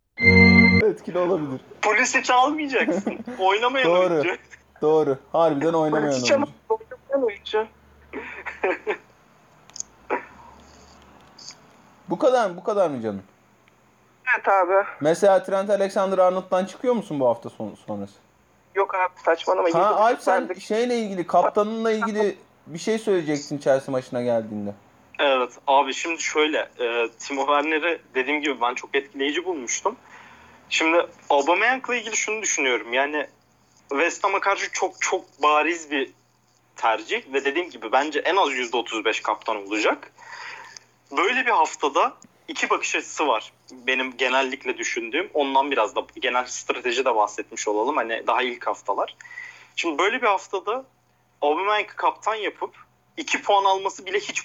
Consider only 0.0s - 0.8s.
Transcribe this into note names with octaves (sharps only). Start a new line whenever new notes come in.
F#2 A#3 C7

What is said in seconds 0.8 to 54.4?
etkili olabilir. Polis hiç almayacaksın. Oynamayan Doğru. oyuncu. Doğru. Harbiden oynamayan oyuncu. oynamayan oyuncu. Bu kadar bu kadar mı canım? Evet abi. Mesela Trent Alexander-Arnold'dan çıkıyor musun bu hafta son, sonrası? Yok abi saçmalama. Ha Alp sen verdik. şeyle ilgili, kaptanınla ilgili bir şey söyleyeceksin Chelsea maçına geldiğinde. Evet abi şimdi şöyle e, Timo Werner'i dediğim gibi ben çok etkileyici bulmuştum. Şimdi Aubameyang'la ilgili şunu düşünüyorum. Yani West Ham'a karşı çok çok bariz bir tercih ve dediğim gibi bence en az %35 kaptan olacak. Böyle bir haftada iki bakış açısı var. Benim genellikle düşündüğüm. Ondan biraz da genel strateji de bahsetmiş olalım. Hani daha ilk haftalar. Şimdi böyle bir haftada Aubameyang'ı kaptan yapıp 2 puan alması bile hiç